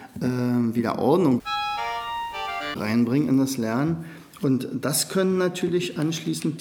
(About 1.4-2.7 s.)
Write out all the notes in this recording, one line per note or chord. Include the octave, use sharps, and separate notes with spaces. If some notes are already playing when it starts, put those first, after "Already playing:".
G#5 E6
A#4 D5 F5
A#5
G4 A4 D5
G4 F5
D3 D5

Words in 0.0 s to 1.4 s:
äh, wieder Ordnung